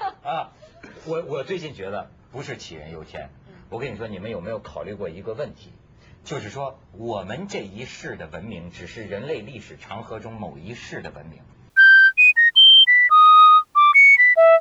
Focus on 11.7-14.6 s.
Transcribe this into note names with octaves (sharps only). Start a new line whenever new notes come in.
G6
D#7
A#6
G7
B6
D#6
D6
C#7
B6
E5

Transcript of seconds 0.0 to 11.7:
啊。我我最近觉得不是杞人忧天。我跟你说，你们有没有考虑过一个问题？就是说，我们这一世的文明只是人类历史长河中某一世的文明。